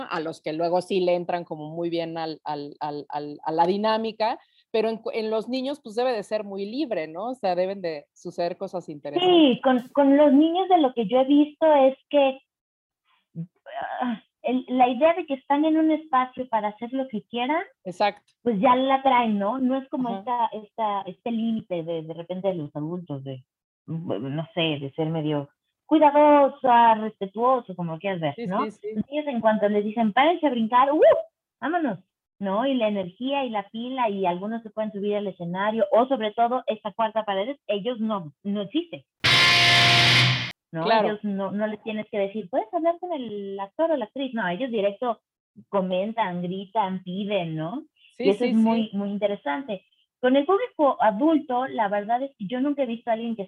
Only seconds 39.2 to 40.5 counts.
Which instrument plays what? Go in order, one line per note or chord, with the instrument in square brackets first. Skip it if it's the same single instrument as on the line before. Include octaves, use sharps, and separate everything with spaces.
[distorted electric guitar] B1 F4